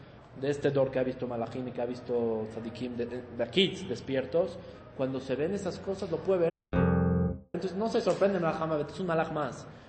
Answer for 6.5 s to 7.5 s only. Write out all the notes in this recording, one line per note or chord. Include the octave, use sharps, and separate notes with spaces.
C2 F2